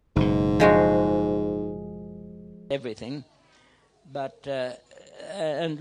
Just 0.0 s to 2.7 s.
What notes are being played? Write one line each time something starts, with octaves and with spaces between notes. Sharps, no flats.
F#1 G#2 B2
F3 G#3 F#4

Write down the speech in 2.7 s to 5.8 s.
everything. But, uh, and